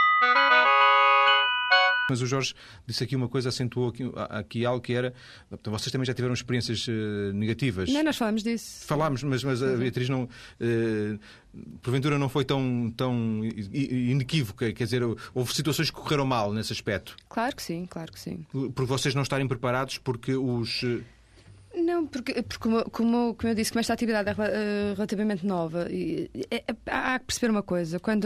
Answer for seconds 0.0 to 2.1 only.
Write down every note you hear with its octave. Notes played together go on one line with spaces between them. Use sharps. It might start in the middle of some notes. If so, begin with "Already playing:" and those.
Already playing: D#6 B6 F#7
B3
C#4 B5 F#6 D#7 F#7
B3 D#4
G#4 C#5
B5 F#6 D#7 F#7
F#6 D#7 F#7
C#5 F#5 F#6 D#7 F#7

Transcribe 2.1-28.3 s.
mas o Jorge disse aqui uma coisa, acentuou aqui, aqui algo que era. Vocês também já tiveram experiências negativas. Não, nós falámos disso. Falámos, mas, mas a uhum. Beatriz não. porventura não foi tão, tão inequívoca, quer dizer, houve situações que correram mal nesse aspecto. Claro que sim, claro que sim. Por vocês não estarem preparados porque os. Eh, não, porque, porque como, como, eu disse, como esta atividade é uh, relativamente nova, e, é, é, há que perceber uma coisa: quando